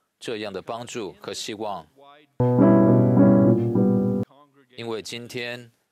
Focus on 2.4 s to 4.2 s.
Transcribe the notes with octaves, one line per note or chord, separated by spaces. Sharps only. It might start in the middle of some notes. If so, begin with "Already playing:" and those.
Already playing: B2
G3 C#4 E4
B2
G3 C#4 E4
A#2
G3 B3